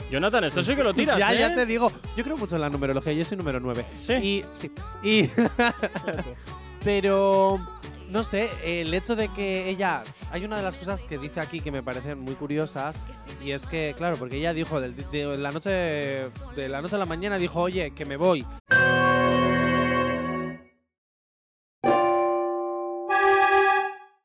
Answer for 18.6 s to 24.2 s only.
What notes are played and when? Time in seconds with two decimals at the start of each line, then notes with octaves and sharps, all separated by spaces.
18.71 E2 B2 F#4 C5 C#5 G6
21.84 F4 D5 G5
23.09 G4 G#5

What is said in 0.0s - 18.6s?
Jonathan, esto sí que lo tiras, ya, ¿eh? ya te digo. Yo creo mucho en la numerología. Yo soy número 9. Sí. Y. Sí. Y. Pero. No sé, el hecho de que ella. Hay una de las cosas que dice aquí que me parecen muy curiosas. Y es que, claro, porque ella dijo del- de, la noche. De la noche a la mañana dijo, oye, que me voy.